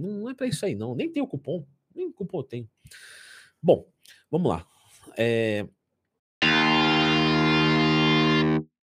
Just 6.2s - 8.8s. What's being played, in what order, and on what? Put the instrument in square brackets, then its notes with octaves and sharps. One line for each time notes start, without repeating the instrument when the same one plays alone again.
[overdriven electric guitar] D#2 [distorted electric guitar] F4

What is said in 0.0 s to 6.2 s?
Não, não é para isso aí, não. Nem tem o cupom, nem cupom eu tenho. Bom, vamos lá. É,